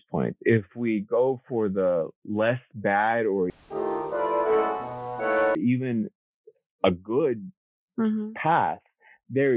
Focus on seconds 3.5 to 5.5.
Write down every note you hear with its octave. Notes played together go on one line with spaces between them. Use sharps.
A2 D#3 A3 D#4 F4 G4
F3 A3 E4 B4 D5
F#2 G#3 A3 E4 F#4 A4
B2
A3 A#3 D#4 E4 C#5 F#5